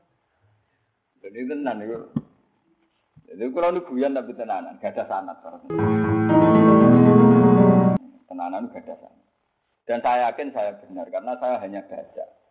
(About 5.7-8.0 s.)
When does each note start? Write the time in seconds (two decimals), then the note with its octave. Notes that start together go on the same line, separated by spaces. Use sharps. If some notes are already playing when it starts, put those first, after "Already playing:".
Already playing: E3 G#4
5.78 A2
6.04 A2
6.29 E3 D#4
6.42 A3
6.55 E3 A3
6.67 G3
6.80 B2
6.92 G#3
7.05 B2 A3
7.18 A#3
7.31 F#3 G#3
7.43 G#3
7.56 F#3 G3
7.69 G#3